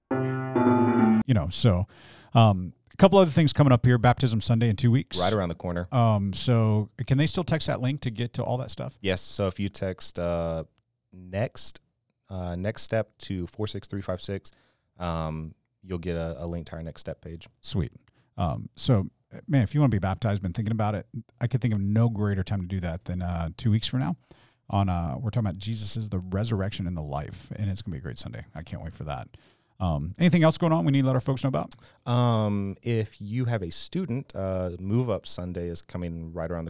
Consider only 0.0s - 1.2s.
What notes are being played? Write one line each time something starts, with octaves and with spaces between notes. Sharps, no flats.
C3
B2
B2
A#2
A#2
A2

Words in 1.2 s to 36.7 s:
You know, so um couple other things coming up here. Baptism Sunday in two weeks. Right around the corner. Um, so can they still text that link to get to all that stuff? Yes. So if you text uh, next uh, next step to four six three five six, um, you'll get a, a link to our next step page. Sweet. Um, so man, if you want to be baptized, been thinking about it, I could think of no greater time to do that than uh, two weeks from now. On uh, we're talking about Jesus is the resurrection and the life, and it's gonna be a great Sunday. I can't wait for that. Um, anything else going on we need to let our folks know about? Um, if you have a student, uh, Move Up Sunday is coming right around the